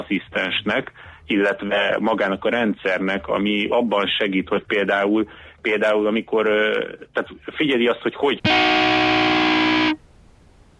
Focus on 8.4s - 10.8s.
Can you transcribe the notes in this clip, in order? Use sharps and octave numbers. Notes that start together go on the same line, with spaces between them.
D#4 F#4